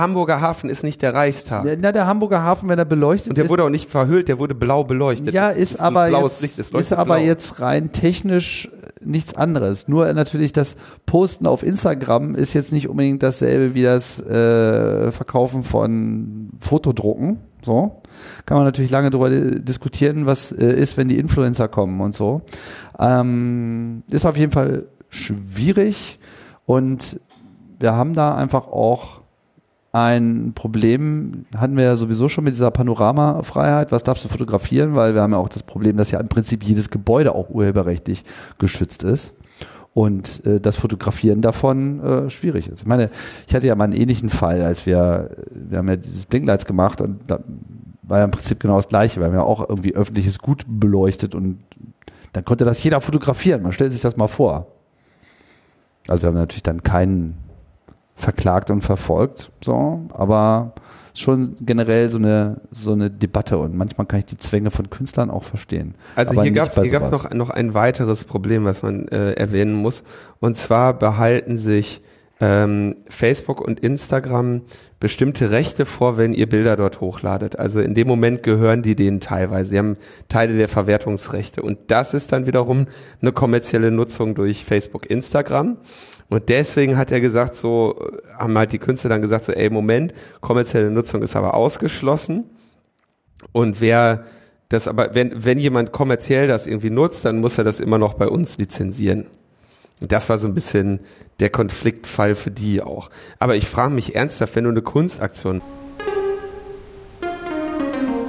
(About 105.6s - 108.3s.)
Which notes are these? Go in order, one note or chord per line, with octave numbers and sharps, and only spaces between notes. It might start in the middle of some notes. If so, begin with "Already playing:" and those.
Already playing: C#4
G#4
G4
F4
F4
D#4
D#4
C#4
C4
A#3